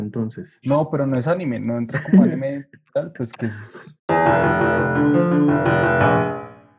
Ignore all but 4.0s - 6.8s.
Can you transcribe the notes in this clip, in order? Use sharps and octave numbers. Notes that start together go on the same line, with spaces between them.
E2
F1
F1
F1
F1
D3
F3
D3
F1
F1
F1
A#1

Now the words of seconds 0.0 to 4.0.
entonces. No, pero no es anime, no entra como anime tal, pues que es